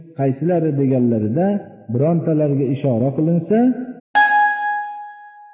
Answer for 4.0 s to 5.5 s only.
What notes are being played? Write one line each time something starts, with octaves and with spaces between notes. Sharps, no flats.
G#5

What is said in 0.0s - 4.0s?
qaysilari deganlarida birontalariga ishora qilinsa